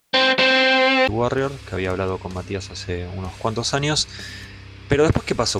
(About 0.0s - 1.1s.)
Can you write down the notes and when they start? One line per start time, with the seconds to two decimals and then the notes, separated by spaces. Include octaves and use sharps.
0.14 C4
0.39 C4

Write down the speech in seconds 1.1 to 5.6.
Warrior, que había hablado con Matías hace unos cuantos años. Pero después, ¿qué pasó?